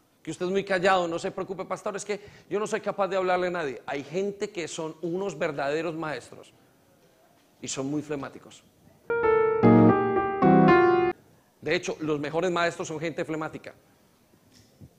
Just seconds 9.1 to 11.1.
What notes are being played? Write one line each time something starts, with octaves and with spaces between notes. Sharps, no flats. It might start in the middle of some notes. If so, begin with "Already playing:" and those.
Already playing: A#4
A4
A#2 F#3 A#3 D#4 G#4
G4
G4
E3 G3 C4 F#4
F4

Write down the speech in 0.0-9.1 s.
Usted es muy callado, no se preocupe, pastor, es que yo no soy capaz de hablarle a nadie. Hay gente que son unos verdaderos maestros y son muy flemáticos.